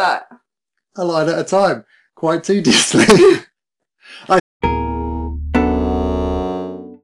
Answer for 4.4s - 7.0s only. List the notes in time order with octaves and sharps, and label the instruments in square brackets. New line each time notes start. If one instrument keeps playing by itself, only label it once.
[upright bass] D1 [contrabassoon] E2 [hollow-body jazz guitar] G#4 A#4
[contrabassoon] F#2 [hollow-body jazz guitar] B3 D4 A4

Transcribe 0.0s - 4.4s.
that. A line at a time, quite tediously. I